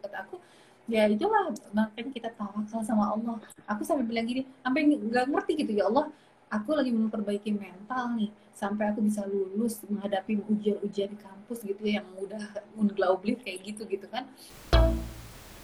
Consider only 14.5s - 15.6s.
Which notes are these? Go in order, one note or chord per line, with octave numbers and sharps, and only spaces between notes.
A#1 E4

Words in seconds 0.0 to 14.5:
Kata aku ya itulah makanya kita tawakal sama Allah. Aku sampai bilang gini sampai nggak ngerti gitu ya Allah aku lagi memperbaiki mental nih sampai aku bisa lulus menghadapi ujian-ujian di kampus gitu ya, yang udah unglaublich kayak gitu gitu kan